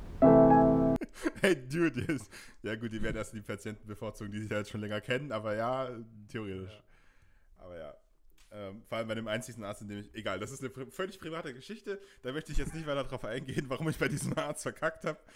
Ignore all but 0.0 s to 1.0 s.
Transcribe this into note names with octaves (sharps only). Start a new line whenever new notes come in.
C3 E3 A3 E5
G#5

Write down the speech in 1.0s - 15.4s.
hey, dude, yes. ja gut, die werden erst die Patienten bevorzugen, die sich ja jetzt schon länger kennen, aber ja, theoretisch. Ja. Aber ja. Ähm, vor allem bei dem einzigen Arzt, in dem ich. Egal, das ist eine völlig private Geschichte. Da möchte ich jetzt nicht weiter darauf eingehen, warum ich bei diesem Arzt verkackt habe.